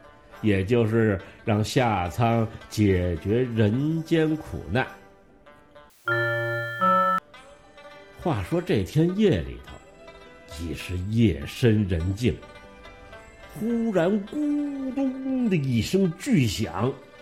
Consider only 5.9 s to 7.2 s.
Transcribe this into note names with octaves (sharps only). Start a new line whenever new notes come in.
A#2 F6 A6
F#3 E6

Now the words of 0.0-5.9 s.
也就是让下仓解决人间苦难。